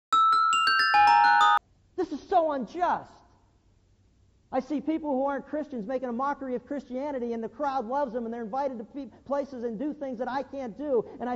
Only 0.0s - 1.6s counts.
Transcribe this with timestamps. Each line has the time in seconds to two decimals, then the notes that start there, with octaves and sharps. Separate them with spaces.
0.13 E6
0.33 F6
0.53 F7
0.67 G6
0.79 A6
0.94 G#5
1.07 A#5
1.24 F#6
1.41 D#6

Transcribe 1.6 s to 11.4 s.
This is so unjust. I see people who aren't Christians making a mockery of Christianity, and the crowd loves them, and they're invited to places and do things that I can't do, and I